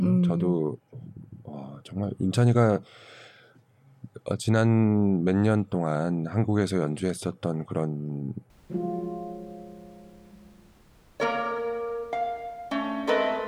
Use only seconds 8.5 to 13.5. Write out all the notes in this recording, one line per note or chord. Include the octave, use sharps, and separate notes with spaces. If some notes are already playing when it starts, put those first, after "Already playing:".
F3 F#3 G#3 F4
A#3 A#4 C#5
F5
A3 C#4
G#3 A3 C4 A#4 B4 D#5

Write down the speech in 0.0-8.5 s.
음. 저도 와, 정말 윤찬이가 어, 지난 몇 년 동안 한국에서 연주했었던 그런